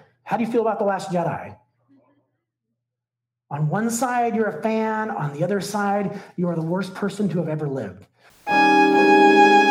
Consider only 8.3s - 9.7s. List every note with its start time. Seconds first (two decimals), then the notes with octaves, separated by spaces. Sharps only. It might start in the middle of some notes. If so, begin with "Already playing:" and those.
8.49 D#3 G3 C#4 G#5
8.94 C3 D#3 G#3 C#4 G#5
9.41 G3 C#4 G#4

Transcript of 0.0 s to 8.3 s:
How do you feel about The Last Jedi? On one side, you're a fan. On the other side, you are the worst person to have ever lived.